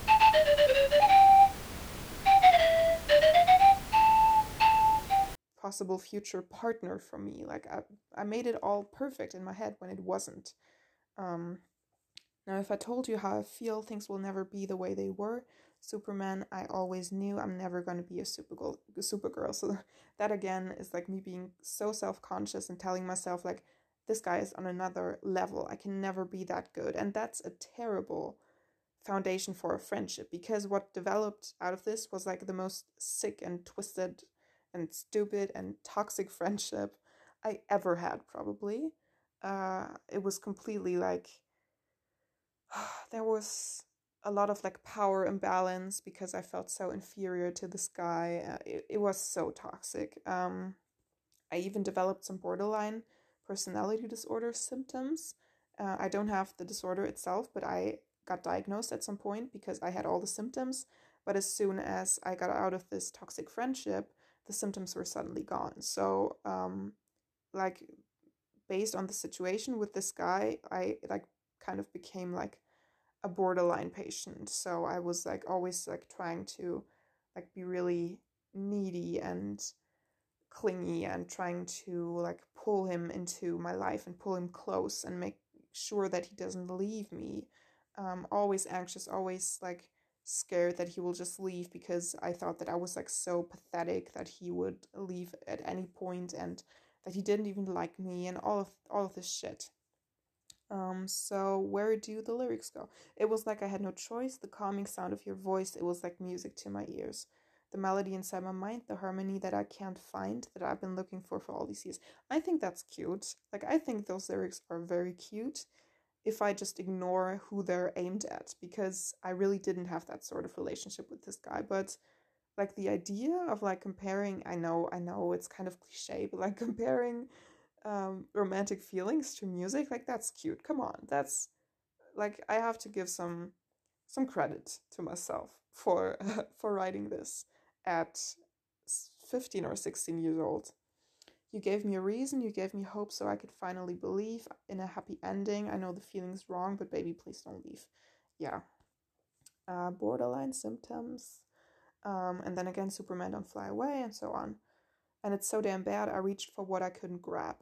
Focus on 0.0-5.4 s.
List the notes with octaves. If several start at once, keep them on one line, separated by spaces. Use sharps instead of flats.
A5
A5
D#5
D5
D5
C5
C#5
D5
G#5
G5
G5
F#5
F5
E5
D5
D#5
F5
F#5
G5
A5
A5
G5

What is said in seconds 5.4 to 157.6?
possible future partner for me. Like I, I made it all perfect in my head when it wasn't. Um, now, if I told you how I feel, things will never be the way they were. Superman, I always knew I'm never going to be a supergirl. Supergirl. So that again is like me being so self conscious and telling myself like, this guy is on another level. I can never be that good, and that's a terrible foundation for a friendship because what developed out of this was like the most sick and twisted and stupid and toxic friendship I ever had, probably. Uh, it was completely like there was a lot of like power imbalance because I felt so inferior to this guy. Uh, it, it was so toxic. Um, I even developed some borderline personality disorder symptoms. Uh, I don't have the disorder itself, but I got diagnosed at some point because I had all the symptoms. But as soon as I got out of this toxic friendship, the symptoms were suddenly gone. So, um, like, based on the situation with this guy, I like kind of became like a borderline patient. So I was like always like trying to like be really needy and clingy and trying to like pull him into my life and pull him close and make sure that he doesn't leave me. Um, always anxious, always like scared that he will just leave because I thought that I was like so pathetic that he would leave at any point and that he didn't even like me and all of all of this shit. Um, so where do the lyrics go? It was like I had no choice. The calming sound of your voice, it was like music to my ears. The melody inside my mind, the harmony that I can't find, that I've been looking for for all these years. I think that's cute. Like, I think those lyrics are very cute if I just ignore who they're aimed at, because I really didn't have that sort of relationship with this guy. But like the idea of like comparing, I know, I know it's kind of cliche, but like comparing um, romantic feelings to music, like that's cute. Come on, that's like I have to give some some credit to myself for uh, for writing this at 15 or 16 years old. You gave me a reason, you gave me hope so I could finally believe in a happy ending. I know the feeling's wrong, but baby, please don't leave. Yeah. Uh, borderline symptoms. Um, and then again, Superman don't fly away, and so on. And it's so damn bad, I reached for what I couldn't grab.